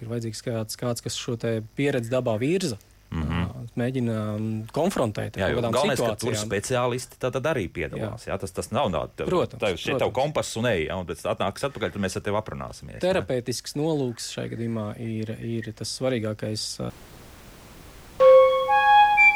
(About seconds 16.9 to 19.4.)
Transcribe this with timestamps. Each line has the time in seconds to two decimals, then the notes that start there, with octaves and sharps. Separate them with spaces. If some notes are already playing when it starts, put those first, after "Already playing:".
18.20 C5 C#6
18.68 G#5
19.17 D7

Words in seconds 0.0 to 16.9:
Ir vajadzīgs kāds, kāds kas šo pieredzi dabā virza. Mēģina konfrontēt ar kādām galvenais, situācijām. Tur speciālisti tad, tad arī piedalās. Jā. Jā, tas, tas nav tāds- protams, tā, šeit tev kompass un ej, un pēc tam atnāks atpakaļ, tad mēs ar tevi aprunāsimies. Terapeitisks nolūks šajā gadījumā ir, ir tas svarīgākais